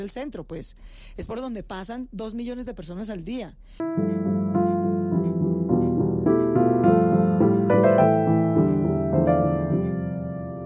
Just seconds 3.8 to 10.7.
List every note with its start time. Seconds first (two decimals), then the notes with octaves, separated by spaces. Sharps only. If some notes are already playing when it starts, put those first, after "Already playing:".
Already playing: E4
3.97 G2 F3 A3
4.26 G2 F3 A3
4.54 G2 F3 A3 F4
4.83 G2 F3 A3
5.11 F2 E3 G3 E4
5.40 F2 E3 G3
5.69 E2 B2 G3 F4
5.98 E2 B2 G3
6.26 B2 A3 E4 G4
6.55 B2 A3 F4
6.83 G2 F3 A3 F4
7.12 G2 F3 A3
7.40 A2 G3
7.70 A2 G3 B4 D5
7.83 C5 E5
7.98 A2 E3 A3 E5 G5
8.26 A2 E3 A3
8.55 E2 D3 G3
8.84 E2 D3 G3
9.12 E2 D3 F3 A3 C5 E5
9.27 D5 F5
9.42 E2 D3 F3 A3
9.70 F2 C3 G3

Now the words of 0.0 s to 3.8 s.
el centro, pues. Es por donde pasan dos millones de personas al día.